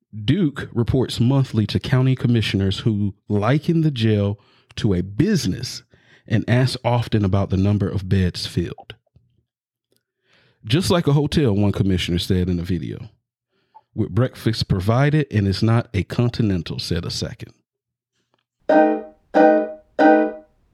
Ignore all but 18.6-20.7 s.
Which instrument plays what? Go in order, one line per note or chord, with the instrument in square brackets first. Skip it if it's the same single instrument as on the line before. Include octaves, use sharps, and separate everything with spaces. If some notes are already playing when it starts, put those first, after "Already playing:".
[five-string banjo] A3 D#4 G4 B4 D#5
A3 D#4 G4 B4 D#5
A3 D#4 G4 B4 D#5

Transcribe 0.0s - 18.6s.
Duke reports monthly to county commissioners who liken the jail to a business and asks often about the number of beds filled. Just like a hotel, one commissioner said in a video. With breakfast provided, and it's not a continental, said a second.